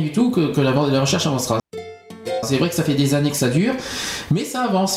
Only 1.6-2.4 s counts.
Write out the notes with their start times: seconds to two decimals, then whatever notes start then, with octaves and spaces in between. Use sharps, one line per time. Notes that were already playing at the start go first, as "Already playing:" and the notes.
1.73 A4 F5
2.10 A3
2.25 F4 A#4 C5 D5 F5 F#5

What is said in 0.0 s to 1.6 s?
du tout que, que la, la recherche avancera.